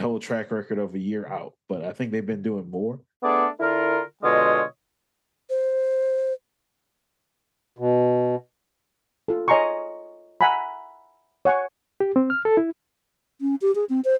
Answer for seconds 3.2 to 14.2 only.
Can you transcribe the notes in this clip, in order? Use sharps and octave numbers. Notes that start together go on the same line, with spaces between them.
A3 B3 D4 G#4 A4 D5
D3 E4 F4 A#4
B2 D3 G#3 F4 C#5 D#5
C5
B2
F4 A4
C#5 D#5 G#5 A#5 C6 C#6
E5 F#5 G#5 A#5 B5
C#5 F#5 G#5 C#6
G4
C4
F6
A4
E4
C#4
G4
G#4
C4
C5